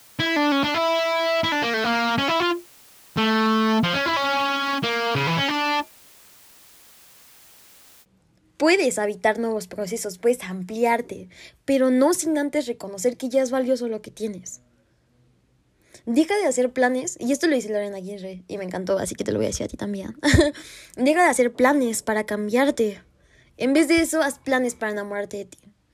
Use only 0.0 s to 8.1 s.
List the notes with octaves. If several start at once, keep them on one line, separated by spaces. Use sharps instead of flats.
E4
D4
C#4
D4
E4
E4
D4
A#3
A3
A#3
C#4
E4
F4
A3
F3
C#4
E4
C#4
A#3
C#3
E3
C#4
D4